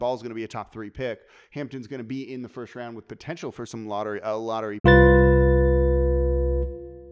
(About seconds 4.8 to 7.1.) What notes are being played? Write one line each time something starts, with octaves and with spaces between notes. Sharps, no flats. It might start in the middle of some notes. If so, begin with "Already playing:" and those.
C2 F4 B4 A6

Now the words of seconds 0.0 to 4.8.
Ball's going to be a top three pick. Hampton's going to be in the first round with potential for some lottery, a lottery